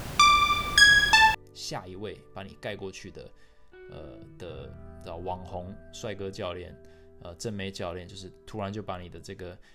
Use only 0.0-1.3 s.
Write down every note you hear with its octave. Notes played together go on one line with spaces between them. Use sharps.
D6
G#6
A5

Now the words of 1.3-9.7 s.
下一位把你盖过去的，呃的的网红帅哥教练，呃正美教练，就是突然就把你的这个